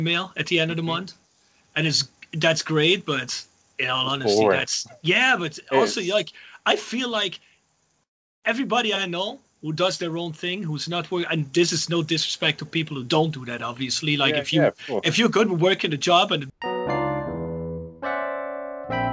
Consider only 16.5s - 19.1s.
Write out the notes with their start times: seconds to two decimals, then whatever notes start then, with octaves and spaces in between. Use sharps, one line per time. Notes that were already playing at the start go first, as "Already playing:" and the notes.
16.62 F#3 B3 A#5
16.86 C#2 D4 D#4 F4 D5 C7
17.27 E2 E3
18.02 C#4 C5 D5 E5 F#5
18.89 A#1 C4 E5 G5 B5